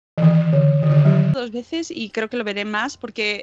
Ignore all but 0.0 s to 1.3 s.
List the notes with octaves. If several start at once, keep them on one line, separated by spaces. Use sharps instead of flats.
E3
D#3
D3
D#3
D3
D#3
F#3